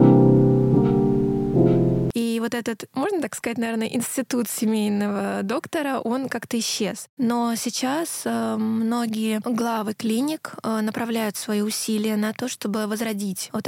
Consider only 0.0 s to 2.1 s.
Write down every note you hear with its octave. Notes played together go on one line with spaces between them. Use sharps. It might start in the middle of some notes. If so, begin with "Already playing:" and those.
Already playing: C3 E3 G3 A#3 D4
D3 G3 A#3
C3 F3 G#3 B3 E4